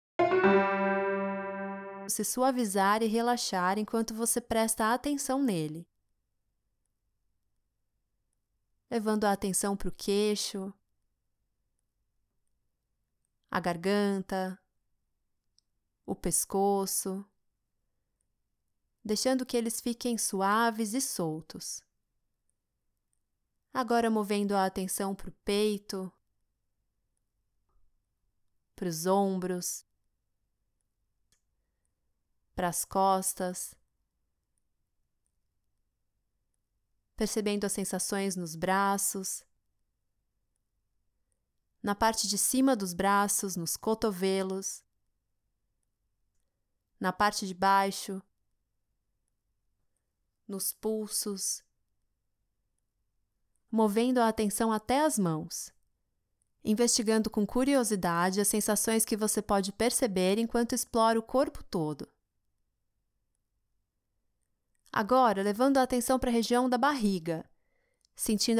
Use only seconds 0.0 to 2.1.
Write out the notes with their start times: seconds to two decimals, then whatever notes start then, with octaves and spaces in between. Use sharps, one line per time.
0.19 F4
0.31 F#4
0.44 G3 G4